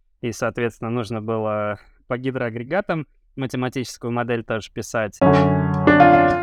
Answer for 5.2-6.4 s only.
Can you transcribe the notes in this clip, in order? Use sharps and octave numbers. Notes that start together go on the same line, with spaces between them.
F#2 D3 C#4
D4
F4
F4